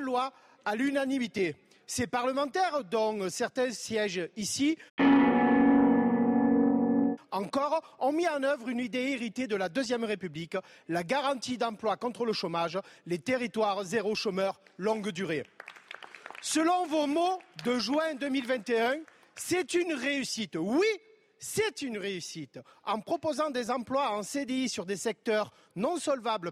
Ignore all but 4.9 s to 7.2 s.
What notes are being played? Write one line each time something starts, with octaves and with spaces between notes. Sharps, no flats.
F#2 A#2 C#3 B3 C#4